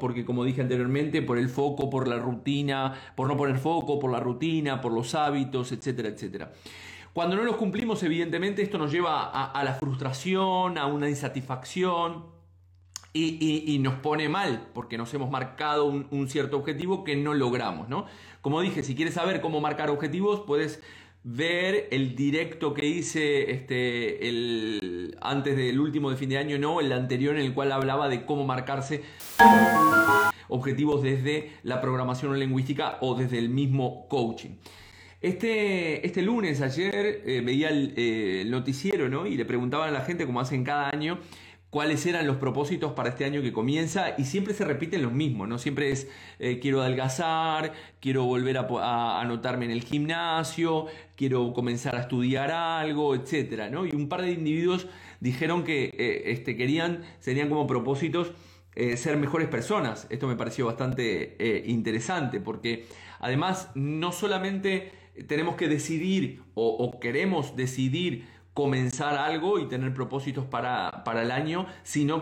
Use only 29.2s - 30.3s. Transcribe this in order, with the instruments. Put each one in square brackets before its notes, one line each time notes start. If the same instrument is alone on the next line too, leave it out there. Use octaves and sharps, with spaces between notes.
[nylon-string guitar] A3 A#3 F#4 [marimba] G5 A#5 G#6
[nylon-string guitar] F3 A#3 [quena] F5
[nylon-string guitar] D#3 [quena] C#6
[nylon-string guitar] E4 [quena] F6
[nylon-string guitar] G#4 [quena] B5